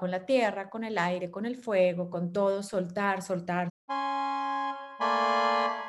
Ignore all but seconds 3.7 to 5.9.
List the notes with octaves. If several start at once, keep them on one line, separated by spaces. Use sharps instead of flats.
C#4 G#5 C6
A3 A#3 D5 G#5 B5 C6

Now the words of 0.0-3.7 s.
con la tierra, con el aire, con el fuego, con todo, soltar, soltar,